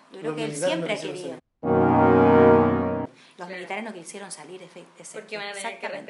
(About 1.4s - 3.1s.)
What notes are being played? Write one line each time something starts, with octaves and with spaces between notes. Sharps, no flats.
F#2 B2 D#3 A#3 C#4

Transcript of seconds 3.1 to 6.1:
Los Claro. militares no quisieron salir, efe- ese- Porque van a tener que exactamente.